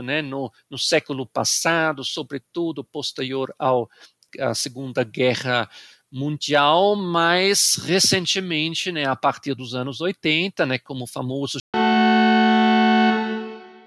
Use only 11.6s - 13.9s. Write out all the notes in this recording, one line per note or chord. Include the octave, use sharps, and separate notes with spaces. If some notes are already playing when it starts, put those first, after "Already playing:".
A3 F#4